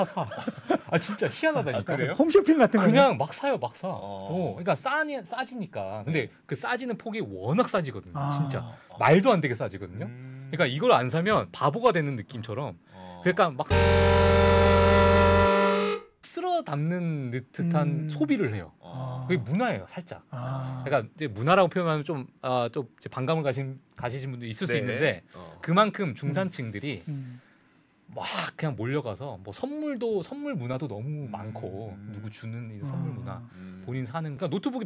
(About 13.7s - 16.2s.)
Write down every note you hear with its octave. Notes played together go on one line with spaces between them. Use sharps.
F1 G3 G#4 A#4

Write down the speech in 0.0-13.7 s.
사. 아 진짜 희한하다니까. 아? 홈쇼핑 같은 거 그냥 막 사요 막 사. 어. 어. 그러니까 싸니 싸지니까. 근데 그 싸지는 폭이 워낙 싸지거든요. 아. 진짜 말도 안 되게 싸지거든요. 음. 그러니까 이걸 안 사면 바보가 되는 느낌처럼 어. 그러니까 막